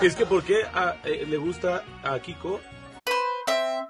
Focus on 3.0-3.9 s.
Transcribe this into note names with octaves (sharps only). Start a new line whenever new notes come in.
B4 C5
C4 E5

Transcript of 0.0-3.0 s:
Es que ¿por qué a- eh, le gusta a Kiko